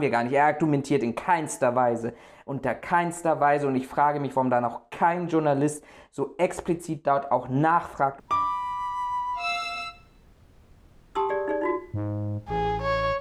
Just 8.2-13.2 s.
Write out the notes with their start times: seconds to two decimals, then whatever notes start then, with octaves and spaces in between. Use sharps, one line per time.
8.31 B5 D6
9.37 F5 E6
11.15 G4 G5 A5 C6 D#6 E6
11.29 G4 G#4 D5
11.48 D#4 G#4 D5
11.61 D#4 F4 F#4
11.94 G#2
12.48 A1 G#4
12.82 C#5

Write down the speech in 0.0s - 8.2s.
wir gar nicht. Er argumentiert in keinster Weise, unter keinster Weise und ich frage mich, warum da noch kein Journalist so explizit dort auch nachfragt